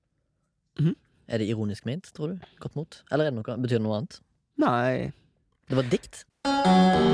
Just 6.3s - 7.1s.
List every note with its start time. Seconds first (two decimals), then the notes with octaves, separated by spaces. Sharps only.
6.45 C#4
6.65 F#3
6.94 D#2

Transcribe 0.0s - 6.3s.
Mhm. Er det ironisk meint, tror du? Godt mot? Eller er det noe, betyr det noe annet? Nei Det var dikt?